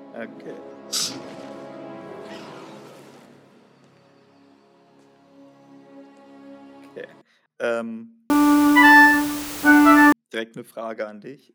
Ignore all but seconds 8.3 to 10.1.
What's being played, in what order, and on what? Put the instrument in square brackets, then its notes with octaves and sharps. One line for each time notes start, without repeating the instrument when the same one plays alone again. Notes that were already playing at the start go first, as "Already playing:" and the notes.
Already playing: [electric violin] D4
[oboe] B5
A5
[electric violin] D4 [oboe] F#5
[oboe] E5
A5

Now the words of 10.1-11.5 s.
direkt eine Frage an dich.